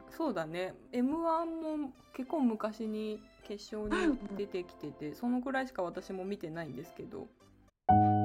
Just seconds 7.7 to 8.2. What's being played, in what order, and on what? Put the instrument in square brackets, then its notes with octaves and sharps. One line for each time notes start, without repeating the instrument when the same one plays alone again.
[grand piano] G#2 F#5